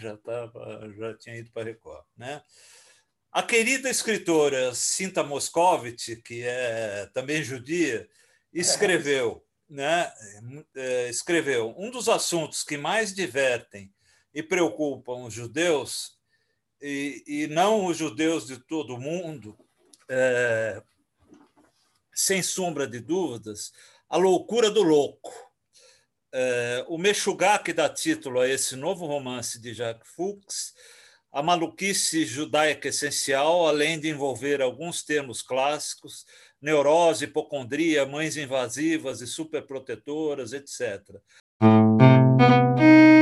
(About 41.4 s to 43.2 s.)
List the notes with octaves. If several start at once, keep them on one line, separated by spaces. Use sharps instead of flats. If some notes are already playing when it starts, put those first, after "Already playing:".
A2
C3
B3
D#4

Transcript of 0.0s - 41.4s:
Já, tava, já tinha ido para a Record, né? A querida escritora Cinta Moscovitch, que é também judia, escreveu né, é, escreveu: um dos assuntos que mais divertem e preocupam os judeus, e, e não os judeus de todo o mundo, é, sem sombra de dúvidas, a loucura do louco. É, o Meshugá, que dá título a esse novo romance de Jacques Fuchs, a maluquice judaica essencial, além de envolver alguns termos clássicos, neurose, hipocondria, mães invasivas e superprotetoras, etc.